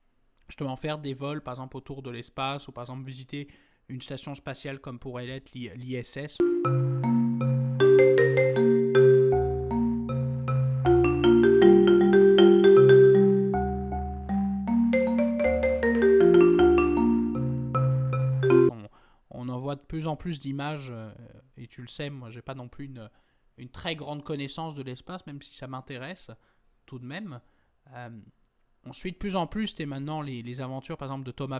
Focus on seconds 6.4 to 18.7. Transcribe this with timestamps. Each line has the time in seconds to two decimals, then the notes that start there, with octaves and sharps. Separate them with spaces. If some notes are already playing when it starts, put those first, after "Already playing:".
Already playing: D4 F4
6.65 C3
7.04 A#3
7.41 C3
7.80 D4 G4
7.99 C5
8.18 C3 A#4
8.37 C5
8.56 A#3 G4
8.95 C3 G4
9.32 D2
9.71 A#3
10.09 C3
10.48 C3
10.85 D2 F4
11.04 D4
11.24 A#3 F4
11.43 G4
11.62 G3 F4
11.88 F4
12.01 G3
12.13 G4
12.38 G3 F4
12.64 G4
12.77 C3
12.89 G4
13.15 G3
13.54 D2
13.92 D2
14.29 G3
14.68 A#3
14.93 C5
15.07 A#3
15.19 D5
15.40 D5
15.44 D2 C5
15.63 C5
15.83 A#3 A#4
15.95 A#4
16.02 G4
16.20 F3 F4
16.34 F4
16.41 D4
16.59 D2 F4
16.78 D4
16.97 A#3
17.35 C3
17.74 C3
18.12 C3
18.43 G4
18.50 C4 F4